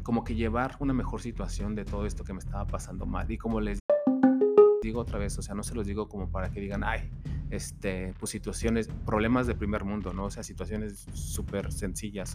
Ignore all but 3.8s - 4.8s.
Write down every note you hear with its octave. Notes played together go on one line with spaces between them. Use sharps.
D5
C4
C4
G#4
G#4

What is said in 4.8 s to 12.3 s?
digo otra vez, o sea, no se los digo como para que digan, ay, este, pues situaciones, problemas de primer mundo, ¿no? O sea, situaciones súper sencillas